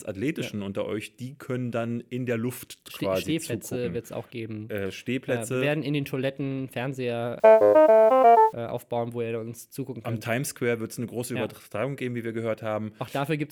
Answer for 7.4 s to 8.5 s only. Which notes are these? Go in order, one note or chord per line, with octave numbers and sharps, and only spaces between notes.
A3
G#2
D#4
A3
C4
A#3
A4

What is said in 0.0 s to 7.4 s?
athletischen unter euch, die können dann in der Luft Ste quasi Stehplätze wird es auch geben. Äh, Äh, Stehplätze. wir werden in den Toiletten Fernseher